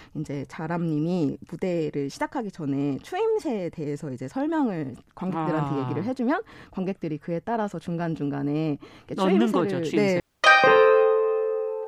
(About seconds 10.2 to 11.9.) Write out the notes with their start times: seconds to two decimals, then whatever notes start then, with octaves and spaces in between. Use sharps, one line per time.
10.44 D#5 G5
10.64 A4 C5